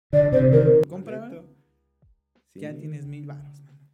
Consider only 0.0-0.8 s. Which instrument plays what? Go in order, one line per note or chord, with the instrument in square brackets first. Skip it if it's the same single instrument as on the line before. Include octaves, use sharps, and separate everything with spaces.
[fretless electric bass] D3 [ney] D5
[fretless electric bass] C3 [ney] C5
[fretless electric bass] D#3 [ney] A#4